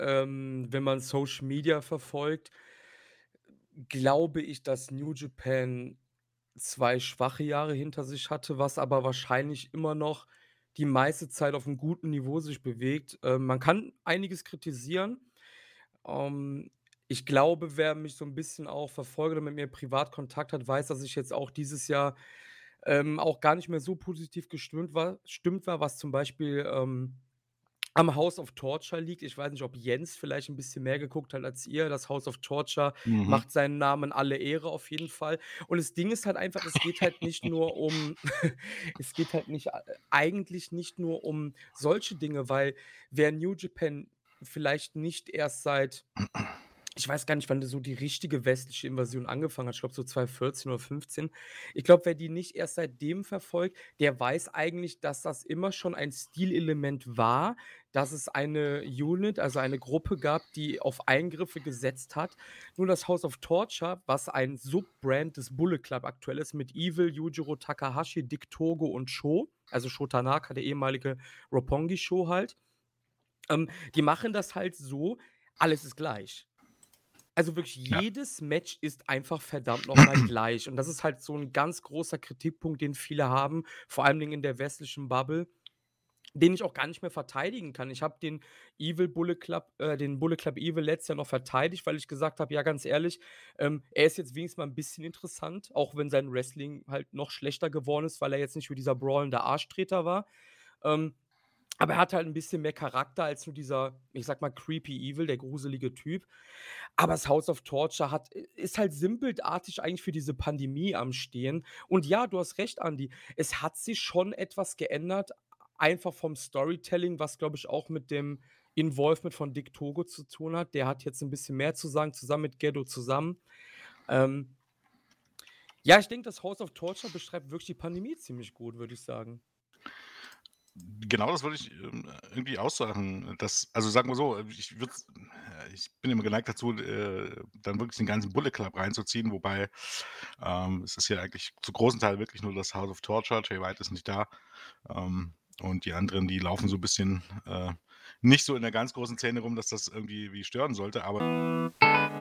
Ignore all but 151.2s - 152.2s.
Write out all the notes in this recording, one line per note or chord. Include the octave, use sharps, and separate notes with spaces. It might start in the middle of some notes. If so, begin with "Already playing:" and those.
Already playing: E3 B3
D3 G#3 B3 A4
B4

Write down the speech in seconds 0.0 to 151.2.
Ähm, wenn man Social Media verfolgt, glaube ich, dass New Japan zwei schwache Jahre hinter sich hatte, was aber wahrscheinlich immer noch die meiste Zeit auf einem guten Niveau sich bewegt. Ähm, man kann einiges kritisieren. Ähm, ich glaube, wer mich so ein bisschen auch verfolgt oder mit mir privat Kontakt hat, weiß, dass ich jetzt auch dieses Jahr ähm, auch gar nicht mehr so positiv gestimmt war, stimmt war, was zum Beispiel ähm, am House of Torture liegt. Ich weiß nicht, ob Jens vielleicht ein bisschen mehr geguckt hat als ihr. Das House of Torture Mhm. macht seinen Namen alle Ehre auf jeden Fall. Und das Ding ist halt einfach, es geht halt nicht nur um, es geht halt nicht, äh, eigentlich nicht nur um solche Dinge, weil wer New Japan vielleicht nicht erst seit ich weiß gar nicht, wann so die richtige westliche Invasion angefangen hat. Ich glaube, so 2014 oder 15. Ich glaube, wer die nicht erst seitdem verfolgt, der weiß eigentlich, dass das immer schon ein Stilelement war, dass es eine Unit, also eine Gruppe gab, die auf Eingriffe gesetzt hat. Nur das House of Torture, was ein Subbrand des Bullet Club aktuell ist, mit Evil, Yujiro Takahashi, Dick Togo und Sho, also Sho Tanaka, der ehemalige Roppongi-Show halt. Ähm, die machen das halt so, alles ist gleich. Also wirklich Ja. jedes Match ist einfach verdammt nochmal gleich. Und das ist halt so ein ganz großer Kritikpunkt, den viele haben, vor allen Dingen in der westlichen Bubble, den ich auch gar nicht mehr verteidigen kann. Ich habe den Evil Bullet Club, äh, den Bullet Club Evil letztes Jahr noch verteidigt, weil ich gesagt habe, ja, ganz ehrlich, ähm, er ist jetzt wenigstens mal ein bisschen interessant, auch wenn sein Wrestling halt noch schlechter geworden ist, weil er jetzt nicht wie dieser brawlende Arschtreter war. Ähm, aber er hat halt ein bisschen mehr Charakter als nur dieser, ich sag mal, creepy Evil, der gruselige Typ. Aber das House of Torture hat, ist halt simpeltartig eigentlich für diese Pandemie am Stehen. Und ja, du hast recht, Andi. Es hat sich schon etwas geändert, einfach vom Storytelling, was glaube ich auch mit dem Involvement von Dick Togo zu tun hat. Der hat jetzt ein bisschen mehr zu sagen, zusammen mit Ghetto zusammen. Ähm, ja, ich denke, das House of Torture beschreibt wirklich die Pandemie ziemlich gut, würde ich sagen. Genau das würde ich ähm, irgendwie aussagen. Dass, also sagen wir so, ich, würd, ich bin immer geneigt dazu, äh, dann wirklich den ganzen Bullet Club reinzuziehen, wobei ähm, es ist ja eigentlich zu großen Teil wirklich nur das House of Torture. Jay White ist nicht da. Ähm, und die anderen, die laufen so ein bisschen äh, nicht so in der ganz großen Szene rum, dass das irgendwie wie stören sollte, aber